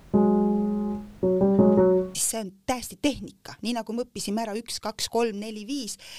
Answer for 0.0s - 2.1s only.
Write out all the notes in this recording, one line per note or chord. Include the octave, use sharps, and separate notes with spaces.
F#3 G#3
F#3
G3
F#3 G#3
F#3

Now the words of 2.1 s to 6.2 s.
siis see on täiesti tehnika, nii nagu me õppisime ära üks, kaks, kolm, neli, viis,